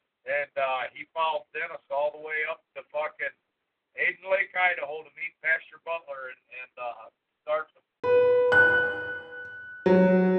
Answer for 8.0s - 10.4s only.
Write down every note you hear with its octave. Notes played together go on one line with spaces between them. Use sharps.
B4
F#6
F#3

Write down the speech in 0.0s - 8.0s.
And uh, he followed Dennis all the way up to fucking Hayden Lake, Idaho to meet Pastor Butler and, and uh, start the